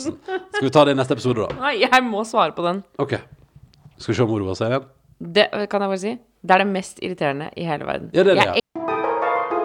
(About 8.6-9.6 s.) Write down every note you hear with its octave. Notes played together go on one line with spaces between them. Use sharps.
E4
G4 A4 G5 A5 D#6
A#4 C5 C#5 G#5 A#5
B4 D#5 F5 A5 C#6 D6
C5 C6
E4 F4 G#4 A4 G#5 D#6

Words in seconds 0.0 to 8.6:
Skal vi ta det i neste episode, da? Nei, jeg må svare på den. Ok. Skal vi se om igjen? Det kan jeg bare si. Det er det mest irriterende i hele verden. Ja, det det, jeg ja.